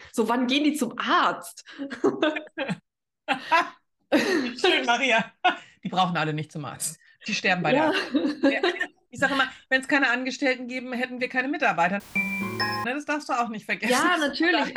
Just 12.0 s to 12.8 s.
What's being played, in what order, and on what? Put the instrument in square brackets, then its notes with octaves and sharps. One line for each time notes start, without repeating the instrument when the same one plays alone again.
[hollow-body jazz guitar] G3 [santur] B5 [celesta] D7
[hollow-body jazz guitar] A2 F#4 C6
[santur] C5 G#5 [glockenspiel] A#6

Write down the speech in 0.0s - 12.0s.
So, wann gehen die zum Arzt? Schön, Maria. Die brauchen alle nicht zum Arzt. Die sterben bei ja. der. Ich sage immer, wenn es keine Angestellten geben, hätten wir keine Mitarbeiter.